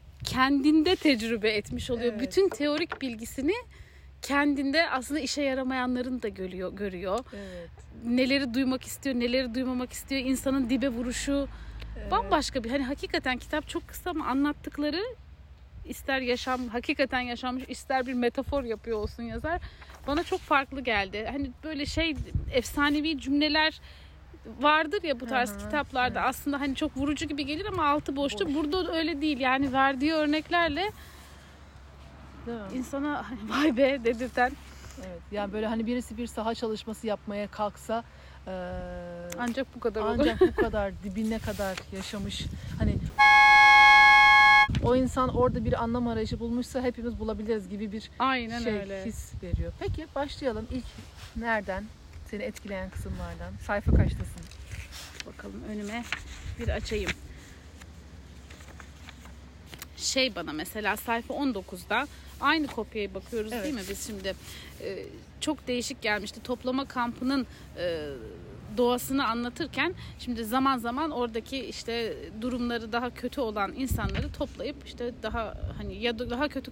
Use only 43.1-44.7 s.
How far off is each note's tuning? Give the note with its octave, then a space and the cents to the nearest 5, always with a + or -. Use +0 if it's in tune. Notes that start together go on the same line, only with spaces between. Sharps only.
G#5 +10 C#6 -30